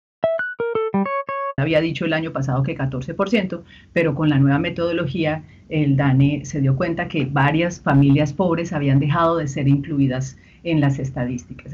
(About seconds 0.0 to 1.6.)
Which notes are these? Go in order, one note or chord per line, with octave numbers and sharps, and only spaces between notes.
E5
F#6
A#4
A4
G3
C#5
C#5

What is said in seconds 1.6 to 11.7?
había dicho el año pasado que 14%, pero con la nueva metodología el DANE se dio cuenta que varias familias pobres habían dejado de ser incluidas en las estadísticas.